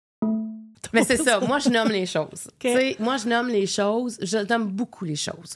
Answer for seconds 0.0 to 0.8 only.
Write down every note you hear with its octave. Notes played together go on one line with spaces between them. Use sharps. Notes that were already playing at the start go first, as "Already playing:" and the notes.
A3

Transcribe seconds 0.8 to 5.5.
Mais c'est ça. Moi, je nomme les choses. Sais, moi, je nomme les choses. Je nomme beaucoup les choses.